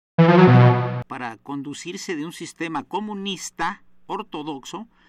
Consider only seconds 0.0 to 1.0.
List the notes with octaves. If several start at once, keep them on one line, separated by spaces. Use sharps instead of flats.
E3
F3
F#3
B2